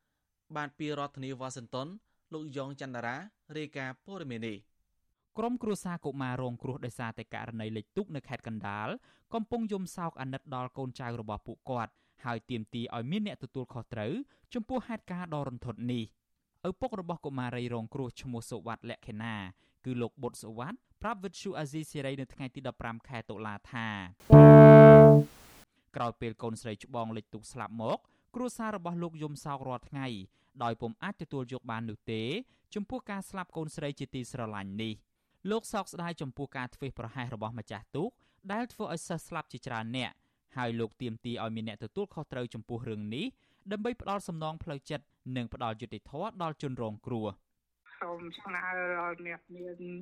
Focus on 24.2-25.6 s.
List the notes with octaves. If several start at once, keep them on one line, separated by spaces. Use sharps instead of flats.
D3 A3